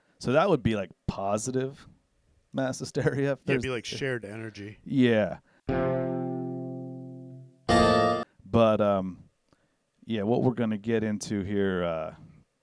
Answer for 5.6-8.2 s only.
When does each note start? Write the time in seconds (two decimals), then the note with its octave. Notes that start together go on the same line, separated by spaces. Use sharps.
5.69 C3 F3
7.69 A2 F3 A#3 D#5 A5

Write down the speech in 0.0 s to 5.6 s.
so that would be like positive mass hysteria. if Yeah, it'd be like shared energy. yeah,